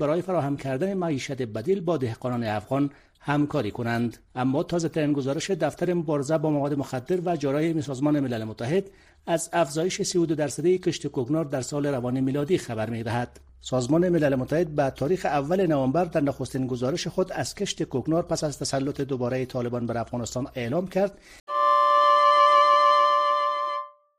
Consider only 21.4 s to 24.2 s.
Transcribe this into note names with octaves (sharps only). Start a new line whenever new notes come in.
D5 C6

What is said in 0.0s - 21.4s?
برای فراهم کردن معیشت بدیل با دهقانان افغان همکاری کنند. اما تازه ترین گزارش دفتر مبارزه با مواد مخدر و جارای سازمان ملل متحد از افزایش 32 درصدی کشت کوکنار در سال روان میلادی خبر می‌دهد. سازمان ملل متحد به تاریخ اول نوامبر در نخستین گزارش خود از کشت کوکنار پس از تسلط دوباره طالبان بر افغانستان اعلام کرد